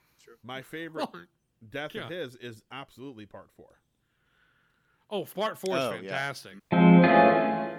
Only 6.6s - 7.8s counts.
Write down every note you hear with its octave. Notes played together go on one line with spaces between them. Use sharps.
F3 G#3 C4
E3 A3 C#4 F4 G#4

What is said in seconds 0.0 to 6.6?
true. My favorite Well, death yeah. of his is absolutely part four. Oh, part four is Oh, fantastic.